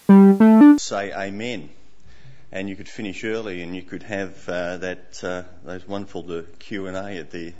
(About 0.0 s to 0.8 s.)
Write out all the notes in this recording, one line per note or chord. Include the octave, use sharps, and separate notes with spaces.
G3
A3
D4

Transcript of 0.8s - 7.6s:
say Amen, and you could finish early, and you could have uh, that uh, those wonderful Q and A at the